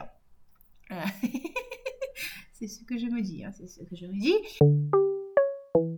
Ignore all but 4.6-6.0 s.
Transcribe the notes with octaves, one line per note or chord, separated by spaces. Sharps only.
D3
G4
C#5
E3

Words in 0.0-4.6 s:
Hein. c'est ce que je me dis, hein, c'est ce que je me dis.